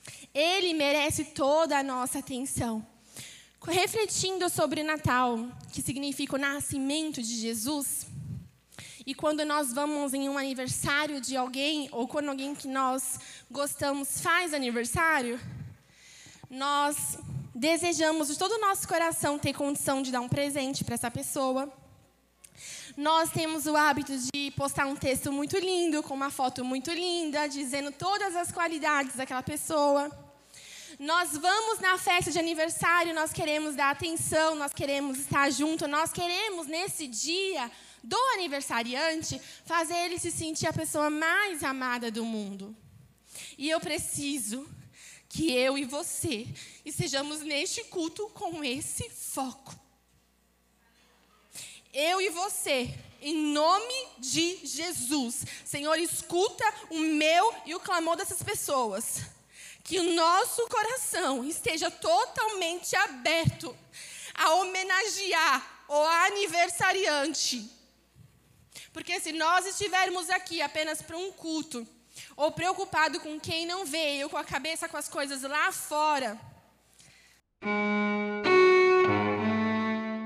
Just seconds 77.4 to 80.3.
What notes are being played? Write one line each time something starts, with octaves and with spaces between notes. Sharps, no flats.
G#3
F#4
G#2
A3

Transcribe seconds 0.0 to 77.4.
Ele merece toda a nossa atenção. Refletindo sobre o Natal, que significa o nascimento de Jesus, e quando nós vamos em um aniversário de alguém, ou quando alguém que nós gostamos faz aniversário, nós desejamos de todo o nosso coração ter condição de dar um presente para essa pessoa. Nós temos o hábito de postar um texto muito lindo, com uma foto muito linda, dizendo todas as qualidades daquela pessoa. Nós vamos na festa de aniversário, nós queremos dar atenção, nós queremos estar junto, nós queremos nesse dia do aniversariante fazer ele se sentir a pessoa mais amada do mundo. E eu preciso que eu e você estejamos neste culto com esse foco. Eu e você, em nome de Jesus. Senhor, escuta o meu e o clamor dessas pessoas. Que o nosso coração esteja totalmente aberto a homenagear o aniversariante porque se nós estivermos aqui apenas para um culto, ou preocupado com quem não veio, com a cabeça com as coisas lá fora,